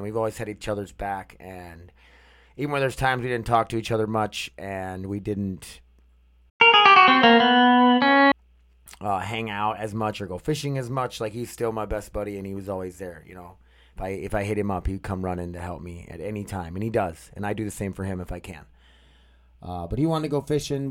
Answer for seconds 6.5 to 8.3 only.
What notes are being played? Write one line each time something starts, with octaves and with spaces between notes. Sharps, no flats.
A#4
G#4
G4
F#4
C4
A#3
B3
C#4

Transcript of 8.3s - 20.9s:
uh, hang out as much or go fishing as much, like he's still my best buddy, and he was always there. You know, if I if I hit him up, he'd come running to help me at any time, and he does, and I do the same for him if I can. Uh, but he wanted to go fishing.